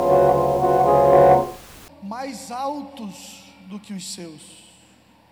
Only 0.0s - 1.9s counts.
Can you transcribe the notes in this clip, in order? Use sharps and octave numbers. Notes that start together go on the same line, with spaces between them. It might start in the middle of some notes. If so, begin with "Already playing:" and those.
Already playing: D2 C#3 F#3 B3 F4
F#4
F4
D2 C#3 F#3 B3 F4 F#4
G#4
F#4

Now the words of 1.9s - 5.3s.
mais altos do que os seus.